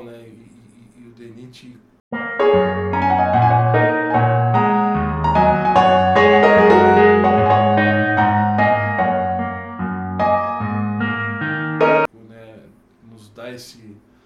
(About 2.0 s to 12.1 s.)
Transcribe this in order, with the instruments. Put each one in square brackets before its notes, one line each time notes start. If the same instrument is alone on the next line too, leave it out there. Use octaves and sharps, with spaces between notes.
[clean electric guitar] A#3
[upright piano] G#4 C#5
[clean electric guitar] F#2
[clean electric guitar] C#4 [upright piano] A#5
[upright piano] G#5
F#5
D#5 G#5
[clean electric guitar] A#2 [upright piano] F#5
[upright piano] G#5
C#5 F#5
[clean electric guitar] D#4 [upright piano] A#4 D#5
[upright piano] G#5
[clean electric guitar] A#2 [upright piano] C#5 F#5
[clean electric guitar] G#3 [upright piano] F#5 A#5
[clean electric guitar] D#2
[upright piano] A#5
[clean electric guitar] F#3 [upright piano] D#5 G#5
[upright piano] G#5
[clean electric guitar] F#2 [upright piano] C#5 F#5
[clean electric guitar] G#3 [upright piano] G#4 C#5
[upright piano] F#5
A#4 D#5
[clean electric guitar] F#2 [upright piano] G#4
[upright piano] F#4 A#4
[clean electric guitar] G#3 [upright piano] G#4
[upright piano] C#5 F#5
[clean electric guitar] G#2
[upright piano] G#5
C#5 F#5
[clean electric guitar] D#4 [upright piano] C#5 F#5
[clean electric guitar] G#2 [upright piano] F#5 A#5
[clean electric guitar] A#3 [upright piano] D#5 G#5
[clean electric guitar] F#2 [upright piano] C#5 F#5
[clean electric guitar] A#3
F#2
[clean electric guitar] A#3 [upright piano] D#5 G#5
[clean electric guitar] G#2
A#3
D#3
[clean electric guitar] C#4 [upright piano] A#4 D#5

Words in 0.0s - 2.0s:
Né, e, e- e o DENIT